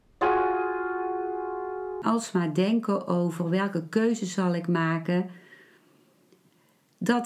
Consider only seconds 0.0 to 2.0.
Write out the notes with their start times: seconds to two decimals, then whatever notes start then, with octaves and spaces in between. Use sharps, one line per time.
0.21 F4 F#4 G#4 G#5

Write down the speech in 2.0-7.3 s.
alsmaar denken over welke keuze zal ik maken, dat